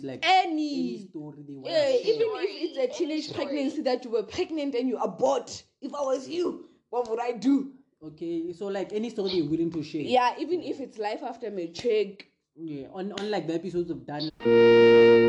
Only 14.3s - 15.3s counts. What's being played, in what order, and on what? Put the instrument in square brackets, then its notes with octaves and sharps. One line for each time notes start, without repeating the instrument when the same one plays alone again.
[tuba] A#2 [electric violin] A#4